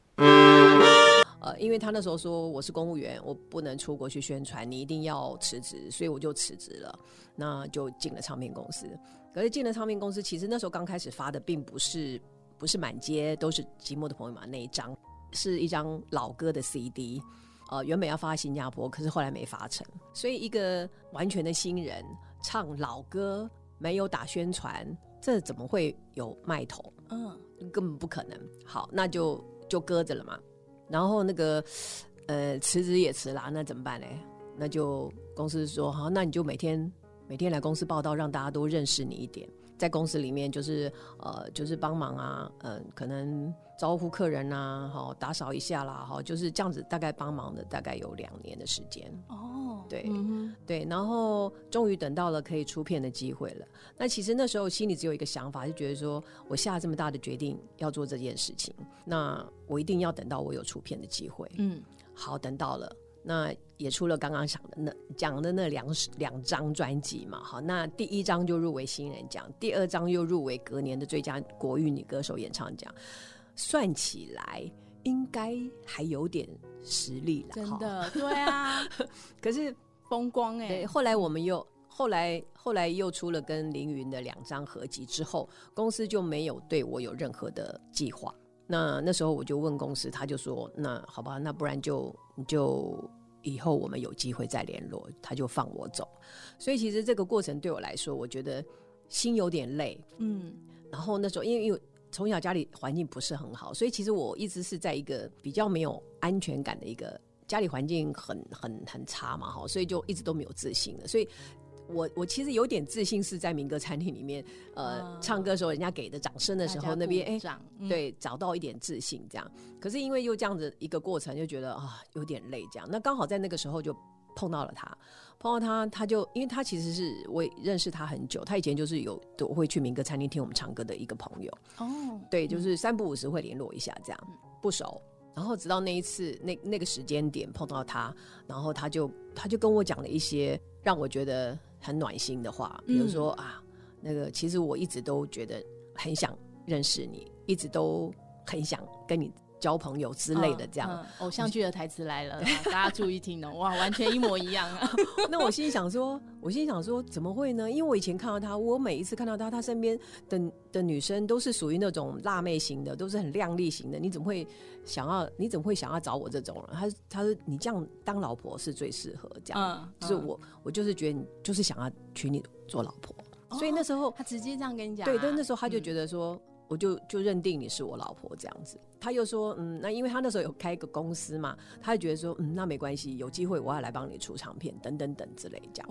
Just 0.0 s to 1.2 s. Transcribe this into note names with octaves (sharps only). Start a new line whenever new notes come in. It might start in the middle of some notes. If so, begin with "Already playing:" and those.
D3 G4
A#4 D5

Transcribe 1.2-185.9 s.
呃，因为他那时候说我是公务员，我不能出国去宣传，你一定要辞职，所以我就辞职了。那就进了唱片公司。可是进了唱片公司，其实那时候刚开始发的并不是不是满街都是寂寞的朋友嘛，那一张 是一张老歌的 CD。呃，原本要发新加坡，可是后来没发成。所以一个完全的新人唱老歌，没有打宣传，这怎么会有卖头？嗯，根本不可能。好，那就就搁着了嘛。然后那个呃辞职也辞啦，那怎么办呢？那就公司说好，那你就每天每天来公司报道，让大家都认识你一点。在公司里面，就是呃，就是帮忙啊，嗯、呃，可能招呼客人啊，好打扫一下啦，哈，就是这样子，大概帮忙的大概有两年的时间。哦，对，嗯、对，然后终于等到了可以出片的机会了。那其实那时候心里只有一个想法，就觉得说我下这么大的决定要做这件事情，那我一定要等到我有出片的机会。嗯，好，等到了。那也出了刚刚讲的那讲的那两两张专辑嘛，好，那第一张就入围新人奖，第二张又入围隔年的最佳国语女歌手演唱奖，算起来应该还有点实力了，真的，对啊，可 是风光哎、欸，后来我们又后来后来又出了跟凌云的两张合集之后，公司就没有对我有任何的计划。那那时候我就问公司，他就说：“那好吧，那不然就就以后我们有机会再联络。”他就放我走。所以其实这个过程对我来说，我觉得心有点累。嗯，然后那时候因为因为从小家里环境不是很好，所以其实我一直是在一个比较没有安全感的一个家里环境很很很差嘛，哈，所以就一直都没有自信的，所以。我我其实有点自信，是在民歌餐厅里面，呃，嗯、唱歌的时候，人家给的掌声的时候，那边哎，嗯、对，找到一点自信这样。可是因为又这样子一个过程，就觉得啊有点累这样。那刚好在那个时候就碰到了他，碰到他，他就因为他其实是我认识他很久，他以前就是有我会去民歌餐厅听我们唱歌的一个朋友哦，对，就是三不五时会联络一下这样，不熟。然后直到那一次那那个时间点碰到他，然后他就他就跟我讲了一些让我觉得。很暖心的话，比如说、嗯、啊，那个其实我一直都觉得很想认识你，一直都很想跟你交朋友之类的，这样、嗯嗯、偶像剧的台词来了， 大家注意听哦！哇，完全一模一样啊！那我心里想说，我心里想说，怎么会呢？因为我以前看到他，我每一次看到他，他身边的的女生都是属于那种辣妹型的，都是很靓丽型的。你怎么会想要？你怎么会想要找我这种人？他他说你这样当老婆是最适合这样，就是我我就是觉得你就是想要娶你做老婆，哦、所以那时候他直接这样跟你讲、啊，对，但那时候他就觉得说。嗯我就就认定你是我老婆这样子，他又说，嗯，那因为他那时候有开一个公司嘛，他就觉得说，嗯，那没关系，有机会我要来帮你出唱片，等等等之类这样。